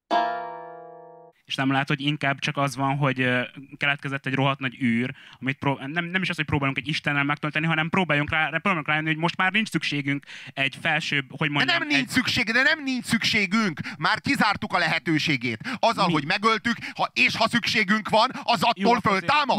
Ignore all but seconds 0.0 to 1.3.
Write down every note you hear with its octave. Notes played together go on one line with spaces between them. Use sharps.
E3 A#3 F4 A#4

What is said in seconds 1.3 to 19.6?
És nem lehet, hogy inkább csak az van, hogy keletkezett egy rohadt nagy űr, amit pró- nem, nem is az, hogy próbálunk egy Istennel megtölteni, hanem próbáljunk rá, próbálunk rájönni, hogy most már nincs szükségünk egy felsőbb, hogy De mondjam, nem nincs egy, szükség, de nem nincs szükségünk. Már kizártuk a lehetőségét. Azzal, Mi? hogy megöltük, ha, és ha szükségünk van, az attól Jó, akkor föltámad.